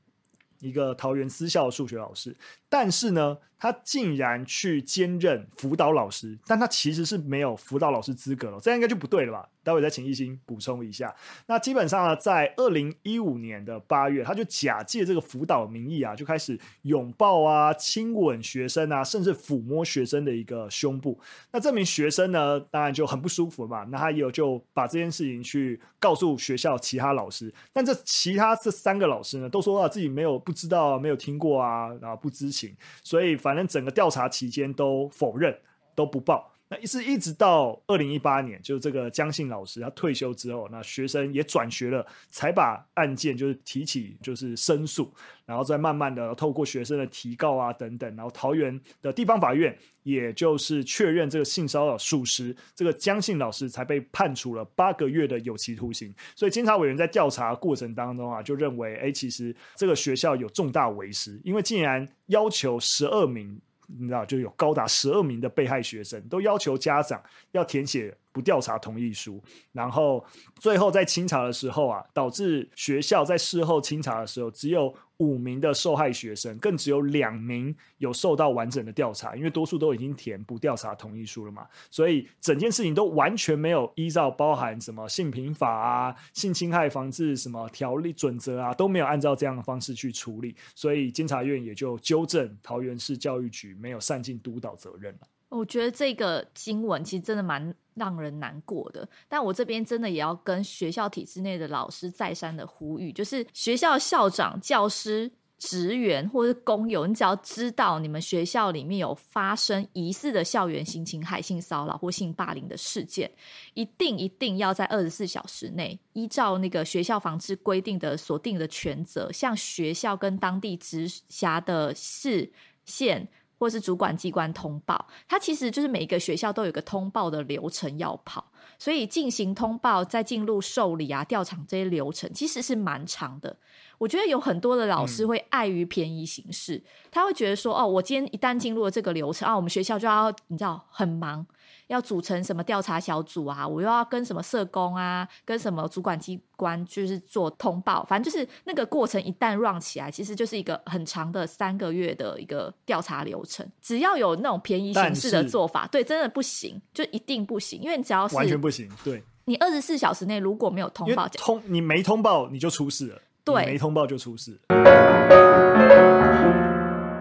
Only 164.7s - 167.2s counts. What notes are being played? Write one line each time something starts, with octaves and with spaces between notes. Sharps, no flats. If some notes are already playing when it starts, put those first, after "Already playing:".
Already playing: A2 F#3 A#4
A#1 B4 C#5
A#1
F#3 C#5 D#5
F#3
A3 C5
B4 C#5
F#3
D#2
F3